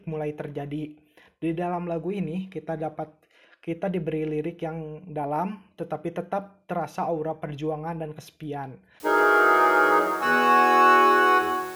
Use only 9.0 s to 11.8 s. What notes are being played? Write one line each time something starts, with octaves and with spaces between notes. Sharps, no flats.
E3 F#3 D#4 G#4 A#4
E2 F#4 F#5 G#5 E6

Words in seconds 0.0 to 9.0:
mulai terjadi. Di dalam lagu ini kita dapat kita diberi lirik yang dalam tetapi tetap terasa aura perjuangan dan kesepian